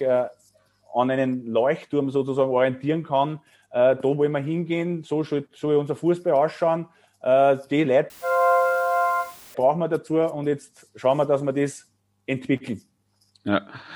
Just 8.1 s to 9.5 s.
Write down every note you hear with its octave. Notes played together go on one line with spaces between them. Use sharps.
C5 F5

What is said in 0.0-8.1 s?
an einen Leuchtturm sozusagen orientieren kann. Da wollen wir hingehen, so soll unser Fußball ausschauen äh, die Leute